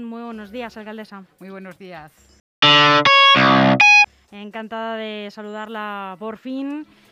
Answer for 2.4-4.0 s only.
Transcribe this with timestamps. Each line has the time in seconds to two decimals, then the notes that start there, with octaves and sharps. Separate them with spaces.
2.63 D3
3.06 C#5
3.36 C2
3.81 G#5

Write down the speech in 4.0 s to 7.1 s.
Encantada de saludarla por fin.